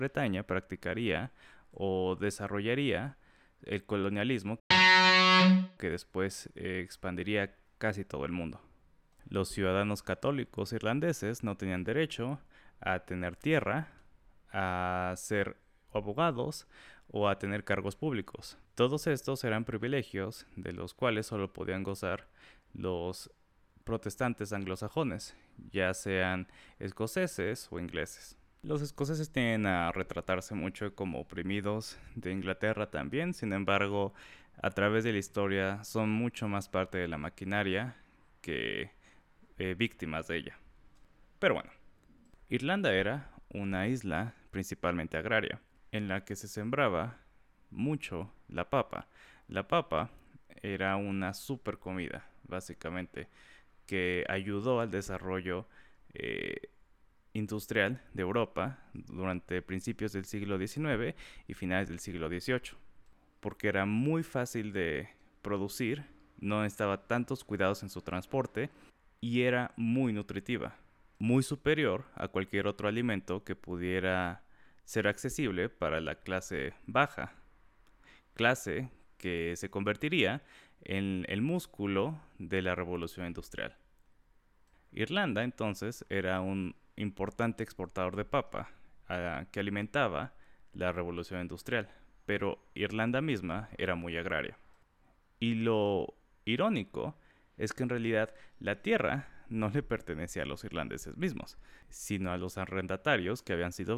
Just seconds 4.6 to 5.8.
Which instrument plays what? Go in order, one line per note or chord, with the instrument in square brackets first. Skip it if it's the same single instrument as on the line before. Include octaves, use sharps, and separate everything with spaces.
[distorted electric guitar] F#3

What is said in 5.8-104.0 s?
que después eh, expandiría casi todo el mundo. Los ciudadanos católicos irlandeses no tenían derecho a tener tierra, a ser abogados o a tener cargos públicos. Todos estos eran privilegios de los cuales solo podían gozar los protestantes anglosajones, ya sean escoceses o ingleses. Los escoceses tienden a retratarse mucho como oprimidos de Inglaterra también, sin embargo, a través de la historia son mucho más parte de la maquinaria que eh, víctimas de ella. Pero bueno, Irlanda era una isla principalmente agraria, en la que se sembraba mucho la papa. La papa era una super comida, básicamente, que ayudó al desarrollo eh, industrial de Europa durante principios del siglo XIX y finales del siglo XVIII, porque era muy fácil de producir, no estaba tantos cuidados en su transporte y era muy nutritiva, muy superior a cualquier otro alimento que pudiera ser accesible para la clase baja, clase que se convertiría en el músculo de la revolución industrial. Irlanda entonces era un importante exportador de papa que alimentaba la revolución industrial, pero Irlanda misma era muy agraria. Y lo irónico es que en realidad la tierra no le pertenecía a los irlandeses mismos, sino a los arrendatarios que habían sido